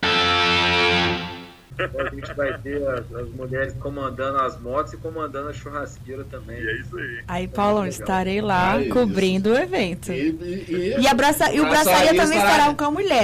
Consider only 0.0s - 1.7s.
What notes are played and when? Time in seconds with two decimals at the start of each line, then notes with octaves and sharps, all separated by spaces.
0.03 F2 A4